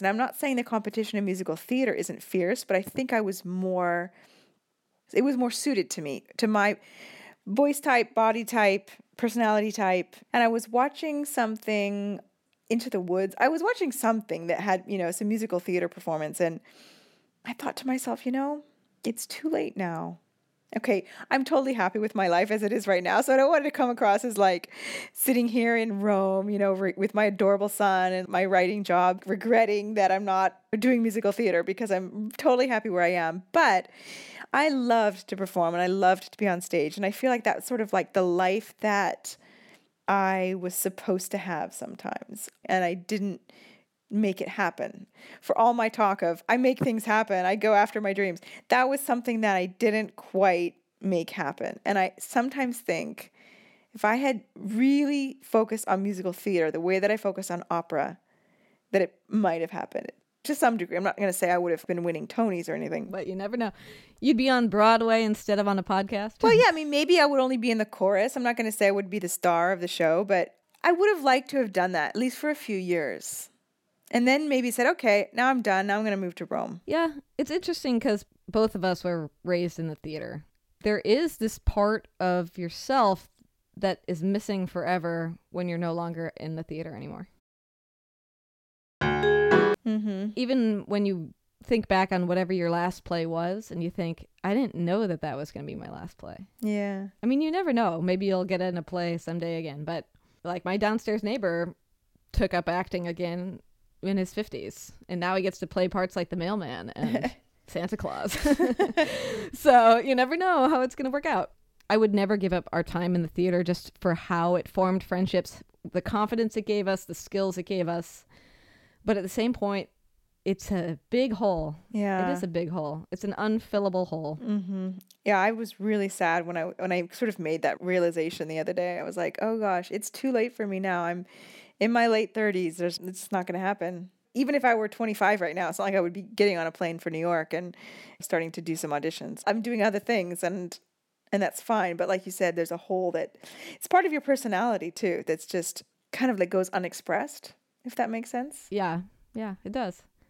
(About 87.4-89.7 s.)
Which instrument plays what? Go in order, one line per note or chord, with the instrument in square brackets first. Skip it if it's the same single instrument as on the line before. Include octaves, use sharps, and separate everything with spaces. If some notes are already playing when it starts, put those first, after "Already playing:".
[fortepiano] D2
[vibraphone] G#4
[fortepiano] E3 G3 F#4